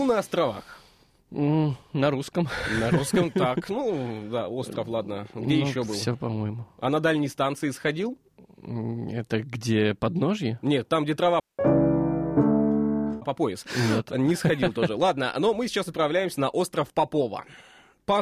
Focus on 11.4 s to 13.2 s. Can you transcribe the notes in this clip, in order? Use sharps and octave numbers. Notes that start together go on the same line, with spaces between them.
C#5
C#2 C#3 E3 D5
D2 D3 A3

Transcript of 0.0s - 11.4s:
на островах? На русском. На русском так. Ну, да, остров, ладно. Где еще был? Все, по-моему. А на дальней станции сходил? Это где подножье? Нет, там, где трава